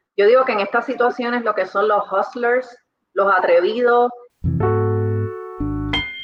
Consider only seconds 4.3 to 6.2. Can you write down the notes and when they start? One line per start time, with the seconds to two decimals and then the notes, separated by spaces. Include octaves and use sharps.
4.44 F2 C3 E3
4.60 G#2 B3 F#4 A4
5.60 G#1 D4
5.93 C7 G7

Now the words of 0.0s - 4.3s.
yo digo que en estas situaciones lo que son los hustlers, los atrevidos,